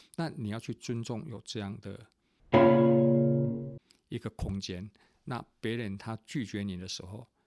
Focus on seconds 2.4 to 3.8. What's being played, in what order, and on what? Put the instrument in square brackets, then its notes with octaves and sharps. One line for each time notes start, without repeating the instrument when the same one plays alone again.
[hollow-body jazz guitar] A#2 C#3 F4 C#5 F5 B5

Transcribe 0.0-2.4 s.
那你要去尊重有这样的